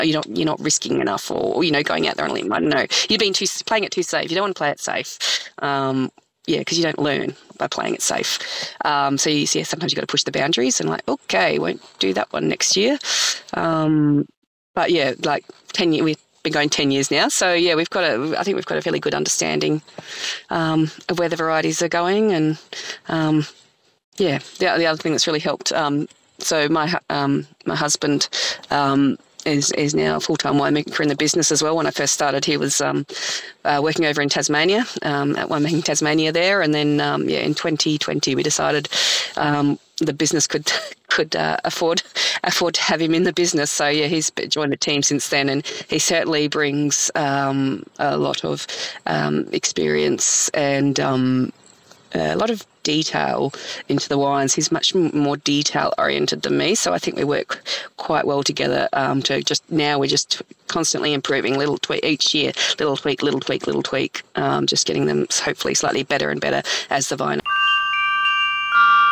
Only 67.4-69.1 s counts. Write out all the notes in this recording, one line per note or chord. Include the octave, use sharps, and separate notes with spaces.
D6 G6 F7
F7
G7
F7
D7
F7
D6 F6